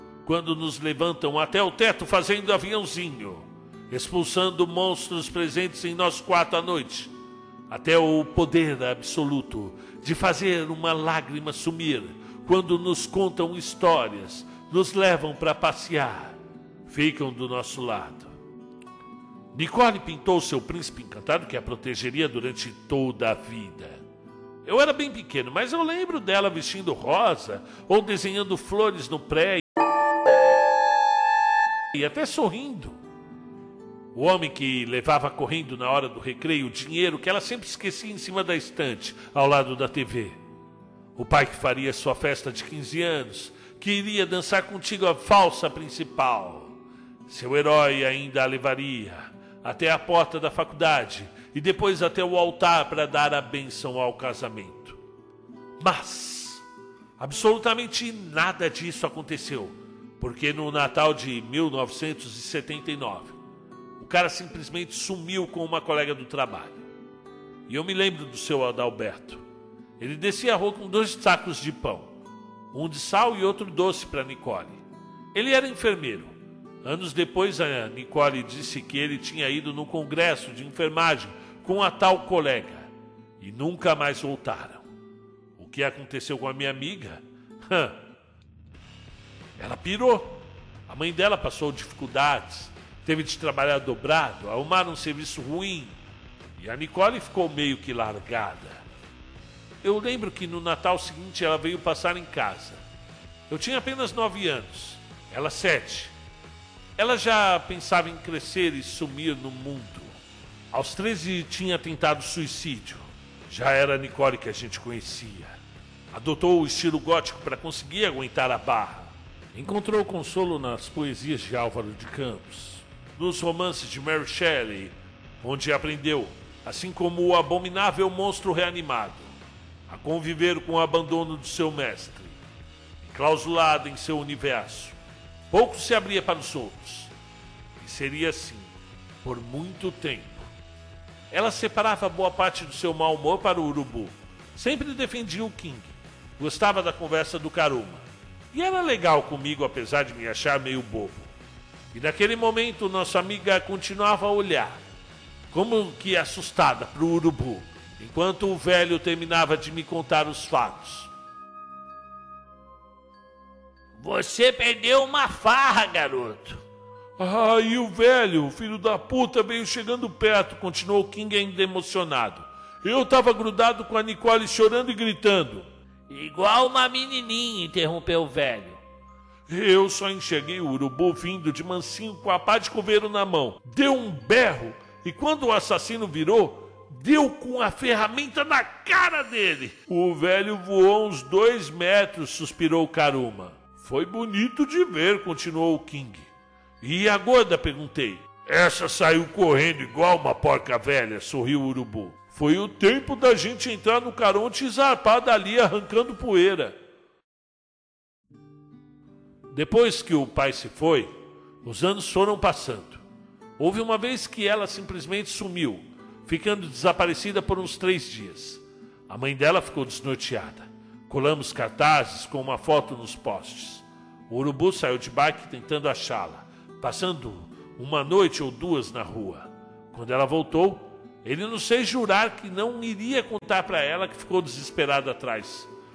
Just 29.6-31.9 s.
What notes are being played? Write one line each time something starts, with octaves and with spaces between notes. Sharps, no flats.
E4 D5 A5
C5 D5 G#5 A5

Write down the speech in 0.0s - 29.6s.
quando nos levantam até o teto fazendo aviãozinho, expulsando monstros presentes em nosso quarto à noite, até o poder absoluto de fazer uma lágrima sumir quando nos contam histórias, nos levam para passear, ficam do nosso lado. Nicole pintou seu príncipe encantado que a protegeria durante toda a vida. Eu era bem pequeno, mas eu lembro dela vestindo rosa ou desenhando flores no pré